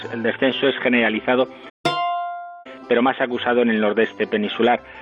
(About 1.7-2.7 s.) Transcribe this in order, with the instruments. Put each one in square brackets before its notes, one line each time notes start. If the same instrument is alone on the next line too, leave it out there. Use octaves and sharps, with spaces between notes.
[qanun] F5 C6